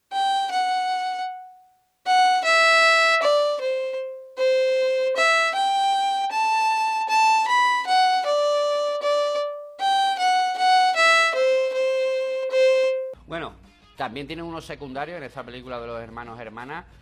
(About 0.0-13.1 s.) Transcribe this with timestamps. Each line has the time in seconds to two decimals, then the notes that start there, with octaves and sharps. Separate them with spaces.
0.12 G5
0.51 F#5
2.06 F#5
2.44 E5
3.22 D5
3.61 C5
4.38 C5
5.16 E5
5.55 G5
6.32 A5
7.09 A5
7.48 B5
7.87 F#5
8.25 D5
9.02 D5
9.80 G5
10.19 F#5
10.58 F#5
10.96 E5
11.34 C5
11.74 C5
12.51 C5